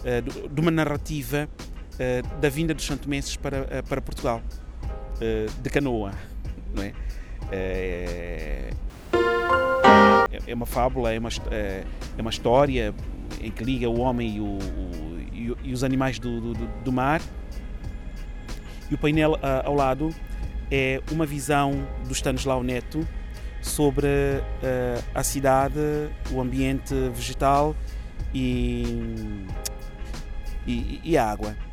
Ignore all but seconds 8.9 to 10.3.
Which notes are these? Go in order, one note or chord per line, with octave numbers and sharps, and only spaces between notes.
A#3 F4
C4 C6 F6
F#1 G#3 G4 A#4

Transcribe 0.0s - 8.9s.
de uma narrativa da vinda dos santomenses para, para Portugal, de canoa, não é? É,